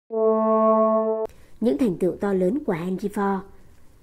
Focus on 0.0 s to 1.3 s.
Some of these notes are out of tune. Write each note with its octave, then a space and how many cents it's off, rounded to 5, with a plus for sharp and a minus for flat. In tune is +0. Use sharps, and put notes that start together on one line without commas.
A3 +0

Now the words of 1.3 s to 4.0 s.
Những thành tựu to lớn của Henry Ford